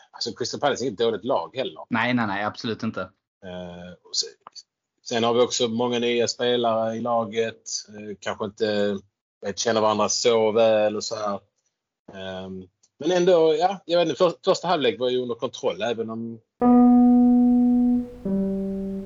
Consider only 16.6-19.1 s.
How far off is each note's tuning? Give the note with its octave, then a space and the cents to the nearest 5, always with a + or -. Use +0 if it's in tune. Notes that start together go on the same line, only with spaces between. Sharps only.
B3 -15
G3 -15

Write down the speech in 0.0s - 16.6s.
Alltså Crystal Palace är inget dåligt lag heller. Nej, nej, nej, absolut inte. Eh, sen, sen har vi också många nya spelare i laget. Eh, kanske inte vet, känner varandra så väl och så här. Eh, men ändå, ja, jag vet inte. För, första halvlek var ju under kontroll även om